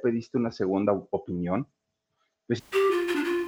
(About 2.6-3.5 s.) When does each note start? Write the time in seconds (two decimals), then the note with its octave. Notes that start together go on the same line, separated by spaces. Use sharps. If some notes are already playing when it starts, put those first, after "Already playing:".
2.73 G4
2.91 F4
3.08 F4
3.16 D4
3.24 F4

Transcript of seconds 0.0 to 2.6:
pediste una segunda opinión? Pues